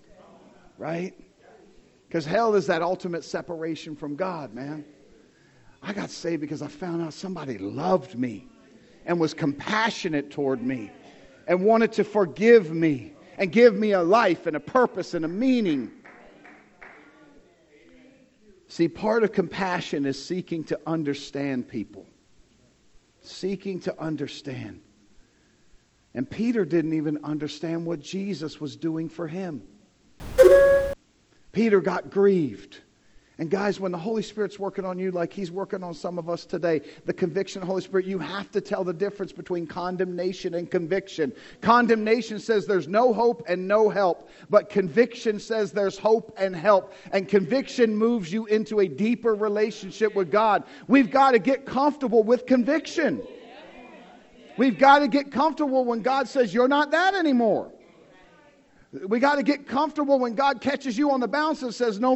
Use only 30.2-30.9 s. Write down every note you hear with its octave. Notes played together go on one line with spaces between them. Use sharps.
C5
F#4
C#5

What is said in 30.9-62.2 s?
Peter got grieved. And guys, when the Holy Spirit's working on you like He's working on some of us today, the conviction of the Holy Spirit, you have to tell the difference between condemnation and conviction. Condemnation says there's no hope and no help, but conviction says there's hope and help. And conviction moves you into a deeper relationship with God. We've got to get comfortable with conviction. We've got to get comfortable when God says, You're not that anymore. We got to get comfortable when God catches you on the bounce and says, No